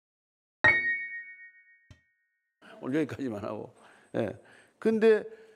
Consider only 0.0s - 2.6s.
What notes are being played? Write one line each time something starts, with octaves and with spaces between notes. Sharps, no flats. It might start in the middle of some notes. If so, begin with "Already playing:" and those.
A#6 C#7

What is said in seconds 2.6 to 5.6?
오늘 여기까지만 하고. 예. 근데,